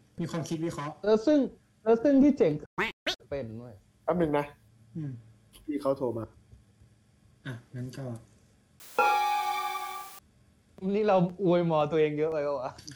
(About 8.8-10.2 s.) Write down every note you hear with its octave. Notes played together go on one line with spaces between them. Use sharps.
F#4 B4 G5 G#5 D6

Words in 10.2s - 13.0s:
นี่เราอวยมอตัวเองเยอะไปปะวะ